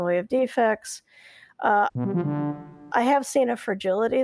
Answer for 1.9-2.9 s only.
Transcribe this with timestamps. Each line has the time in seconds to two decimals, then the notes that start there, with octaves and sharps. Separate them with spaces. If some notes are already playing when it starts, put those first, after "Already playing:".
1.95 B2
2.05 G3
2.14 F3
2.24 D3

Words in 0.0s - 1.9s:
the way of defects. Uh,